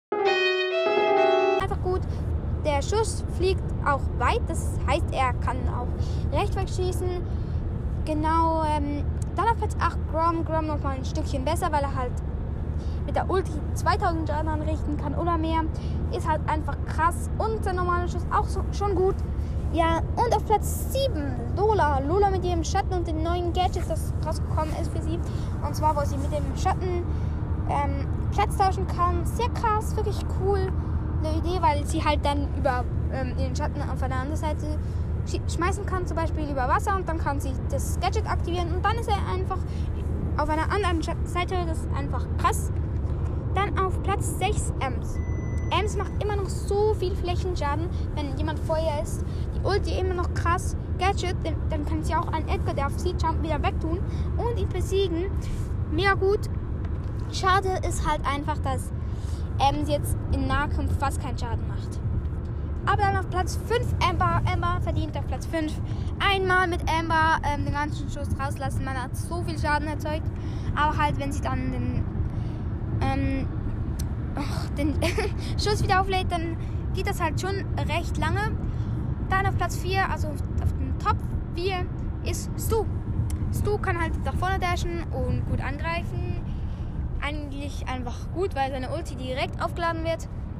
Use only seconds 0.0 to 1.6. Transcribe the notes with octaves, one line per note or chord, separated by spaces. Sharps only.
G#4
G4
F#4 D#5
E5
G#4
G#4
G4
F#4 E5
G4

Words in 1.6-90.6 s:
Einfach gut. Der Schuss fliegt auch weit, das heißt, er kann auch recht weit schießen. Genau, ähm, dann auf Platz 8 Grom. Grom noch mal ein Stückchen besser, weil er halt mit der Ulti 2000 Schaden anrichten kann oder mehr. Ist halt einfach krass und der normale Schuss auch so, schon gut. Ja, und auf Platz 7 Lola. Lola mit ihrem Schatten und den neuen Gadgets, das rausgekommen ist für sie. Und zwar, wo sie mit dem Schatten ähm, Platz tauschen kann. Sehr krass, wirklich cool eine Idee, weil sie halt dann über ähm, den Schatten auf einer anderen Seite schmeißen kann, zum Beispiel über Wasser und dann kann sie das Gadget aktivieren und dann ist er einfach auf einer anderen Seite, das ist einfach krass. Dann auf Platz 6 Ems. Ems macht immer noch so viel Flächenschaden, wenn jemand ihr ist. Die Ulti immer noch krass. Gadget, dann kann sie auch einen Edgar, der auf sie jumpt, wieder wegtun und ihn besiegen. Mega gut. Schade ist halt einfach, dass sie jetzt in Nahkampf fast keinen Schaden macht. Aber dann auf Platz 5 Amber. Amber verdient auf Platz 5. Einmal mit Amber ähm, den ganzen Schuss rauslassen. Man hat so viel Schaden erzeugt. Aber halt, wenn sie dann den, ähm, oh, den Schuss wieder auflädt, dann geht das halt schon recht lange. Dann auf Platz 4, also auf dem Top 4, ist Stu. Stu kann halt nach vorne dashen und gut angreifen. Eigentlich einfach gut, weil seine Ulti direkt aufgeladen wird